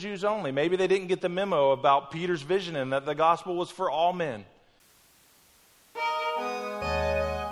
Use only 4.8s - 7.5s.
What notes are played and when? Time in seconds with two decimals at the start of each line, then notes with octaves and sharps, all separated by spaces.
5.96 A#4 D#5
6.37 G#3 B3 F#5 G#5 D#6
6.81 D#2 C#5 D#5 A5 D#7
7.17 D#5